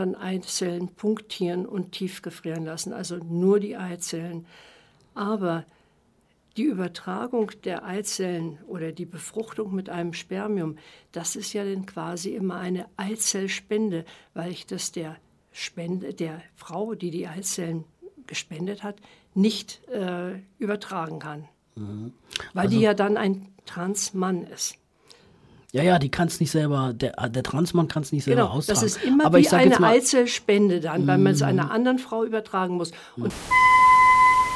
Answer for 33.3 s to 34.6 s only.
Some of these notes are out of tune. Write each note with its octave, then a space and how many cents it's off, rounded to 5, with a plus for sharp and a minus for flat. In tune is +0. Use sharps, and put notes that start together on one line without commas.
B5 +45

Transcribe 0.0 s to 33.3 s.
dann Eizellen punktieren und tiefgefrieren lassen, also nur die Eizellen. Aber die Übertragung der Eizellen oder die Befruchtung mit einem Spermium, das ist ja dann quasi immer eine Eizellspende, weil ich das der Spende der Frau, die die Eizellen gespendet hat, nicht äh, übertragen kann. Mhm. Weil also, die ja dann ein Transmann ist. Ja, ja, die kann es nicht selber, der, der Transmann kann es nicht selber genau, austragen. Das ist immer Aber wie eine mal, Eizellspende dann, weil man es einer mhm. anderen Frau übertragen muss. Und